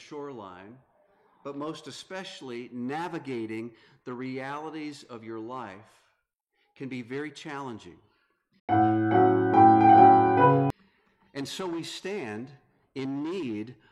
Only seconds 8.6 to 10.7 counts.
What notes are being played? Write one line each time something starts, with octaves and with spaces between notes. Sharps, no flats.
A2 F#5
F#3 C#4 F#5
A2 G5
G5
F#5
F#3 C#4 G5
C#3 B4